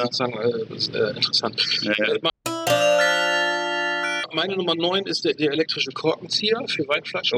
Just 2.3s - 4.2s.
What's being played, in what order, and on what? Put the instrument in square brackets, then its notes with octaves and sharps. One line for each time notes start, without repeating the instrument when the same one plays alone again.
[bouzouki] E4
[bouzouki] F3 D4 [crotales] F7 G7
[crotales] E6 F7
F6 A6 B6
F6 F#6 D7